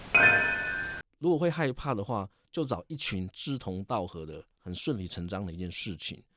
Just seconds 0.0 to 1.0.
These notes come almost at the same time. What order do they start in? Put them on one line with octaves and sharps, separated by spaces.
D#7 F#6 G6 A6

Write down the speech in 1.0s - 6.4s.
如果会害怕的话，就找一群志同道合的，很顺理成章的一件事情。